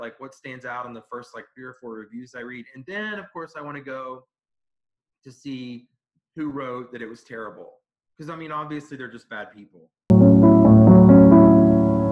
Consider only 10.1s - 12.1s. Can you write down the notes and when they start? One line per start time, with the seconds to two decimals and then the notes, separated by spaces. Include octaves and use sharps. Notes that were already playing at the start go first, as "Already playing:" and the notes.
Already playing: A2 F#3
10.21 C#4
10.43 E4
10.65 A2
10.87 F#3
11.09 C#4
11.31 E4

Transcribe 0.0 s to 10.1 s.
Like, what stands out in the first like three or four reviews I read, and then of course I want to go to see who wrote that it was terrible. Because I mean, obviously they're just bad people.